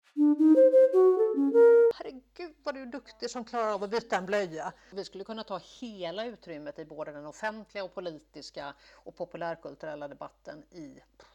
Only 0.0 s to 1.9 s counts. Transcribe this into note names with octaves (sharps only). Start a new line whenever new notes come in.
D4
D#4
C5
C5
F#4
A4
C#4
A#4